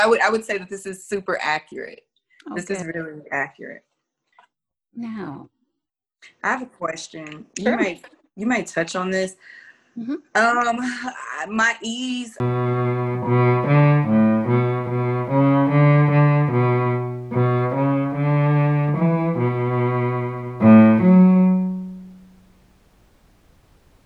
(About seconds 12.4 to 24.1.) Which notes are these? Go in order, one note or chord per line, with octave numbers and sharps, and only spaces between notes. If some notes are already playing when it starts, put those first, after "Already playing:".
Already playing: B2
B2
D3
A2
B2
B2
C#3
D3
D3
B2
B2
C#3
D3
E3
B2
A2
F#3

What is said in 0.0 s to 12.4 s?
would, I would say that this is super accurate. Oh, this is really accurate. Now, I have a question. Sure. You might, you might touch on this. Mm-hmm. Um, my E's